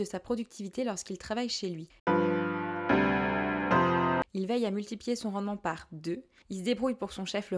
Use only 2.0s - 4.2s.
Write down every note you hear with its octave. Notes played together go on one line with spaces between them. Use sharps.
G2 F3 B4
D2 C3 G3
F2 C3 F3 C5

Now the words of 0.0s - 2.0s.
sa productivité lorsqu'il travaille chez lui.